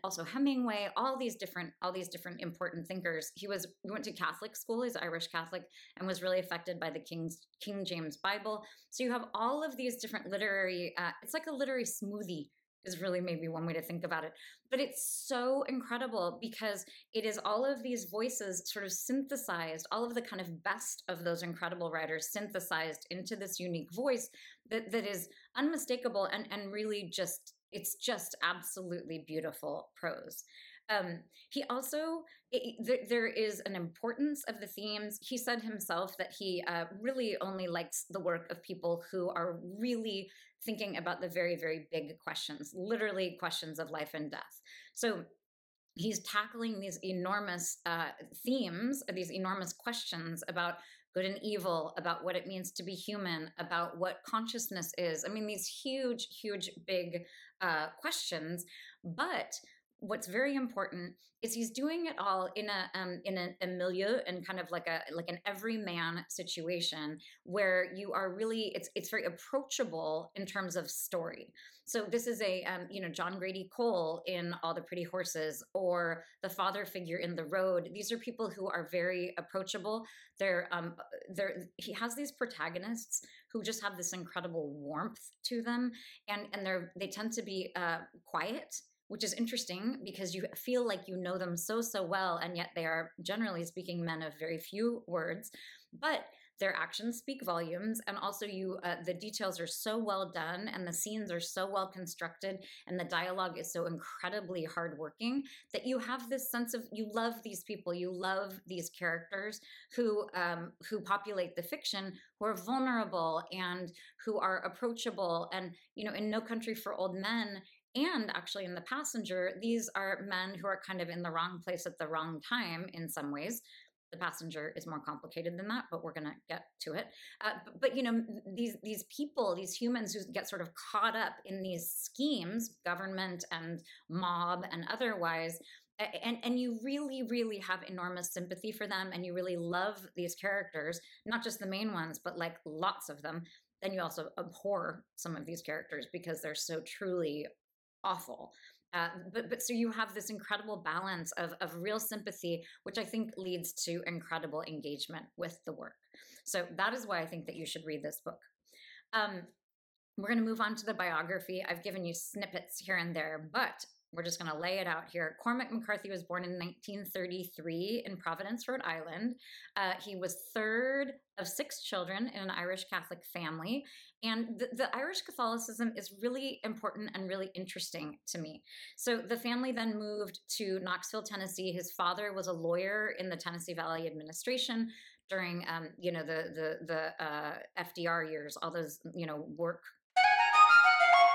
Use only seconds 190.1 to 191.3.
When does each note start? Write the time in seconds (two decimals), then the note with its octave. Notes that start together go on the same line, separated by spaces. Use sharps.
190.16 F#5
190.24 G#5
190.38 A#5
190.53 D#6
190.69 F6
190.84 F#5
191.00 F5
191.13 C#6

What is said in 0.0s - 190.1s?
also Hemingway, all these different, all these different important thinkers. He was went to Catholic school, he's Irish Catholic, and was really affected by the King's King James Bible. So you have all of these different literary, uh, it's like a literary smoothie is really maybe one way to think about it. But it's so incredible because it is all of these voices sort of synthesized, all of the kind of best of those incredible writers synthesized into this unique voice that, that is unmistakable and, and really just, it's just absolutely beautiful prose. Um, he also, it, there is an importance of the themes. He said himself that he uh, really only likes the work of people who are really thinking about the very, very big questions, literally questions of life and death. So he's tackling these enormous uh, themes, these enormous questions about good and evil, about what it means to be human, about what consciousness is. I mean, these huge, huge, big uh, questions. But what's very important is he's doing it all in a um, in a, a milieu and kind of like a like an everyman situation where you are really it's it's very approachable in terms of story. So this is a um, you know John Grady Cole in All the Pretty Horses or the father figure in The Road. These are people who are very approachable. They're um they're he has these protagonists who just have this incredible warmth to them and and they're they tend to be uh, quiet which is interesting because you feel like you know them so, so well, and yet they are generally speaking men of very few words. But their actions speak volumes, and also you, uh, the details are so well done, and the scenes are so well constructed, and the dialogue is so incredibly hardworking that you have this sense of you love these people, you love these characters who um, who populate the fiction, who are vulnerable and who are approachable, and you know, in No Country for Old Men, and actually, in the passenger, these are men who are kind of in the wrong place at the wrong time in some ways. The passenger is more complicated than that, but we're going to get to it. Uh, but, but, you know, these these people, these humans who get sort of caught up in these schemes, government and mob and otherwise, and and you really really have enormous sympathy for them and you really love these characters not just the main ones but like lots of them then you also abhor some of these characters because they're so truly awful. Uh, but but so you have this incredible balance of of real sympathy, which I think leads to incredible engagement with the work. So that is why I think that you should read this book. Um, we're going to move on to the biography. I've given you snippets here and there, but we're just going to lay it out here. Cormac McCarthy was born in 1933 in Providence, Rhode Island. Uh, he was third of six children in an Irish Catholic family. And the, the, Irish Catholicism is really important and really interesting to me. So the family then moved to Knoxville, Tennessee. His father was a lawyer in the Tennessee Valley administration during, um, you know, the the the uh, FDR years, all those, you know, work